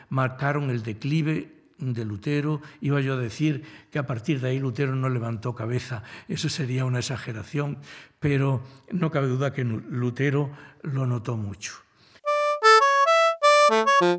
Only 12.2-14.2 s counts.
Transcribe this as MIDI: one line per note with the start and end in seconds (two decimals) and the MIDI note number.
12.26 12.53 74
12.63 12.77 69
12.81 13.04 73
13.06 13.29 76
13.43 13.70 74
13.70 13.81 57
13.87 13.99 73
14.01 14.12 53